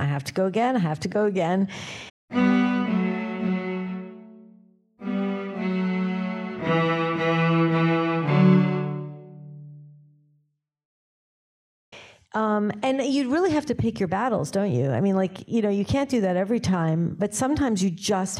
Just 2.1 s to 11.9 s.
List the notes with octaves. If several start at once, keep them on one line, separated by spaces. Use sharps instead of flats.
G3 B3
F#3 A3
F#3 A3
G3 B3
F#3 A3
E3
E3
E3
D3 F#3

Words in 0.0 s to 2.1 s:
I have to go again. I have to go again.